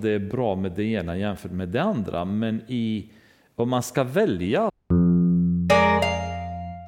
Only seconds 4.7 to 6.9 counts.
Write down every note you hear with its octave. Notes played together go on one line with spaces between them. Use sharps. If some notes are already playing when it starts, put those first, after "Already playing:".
F2
G#3 A#4 D5
F5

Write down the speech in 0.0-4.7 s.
det är bra med det ena jämfört med det andra, men i, om man ska välja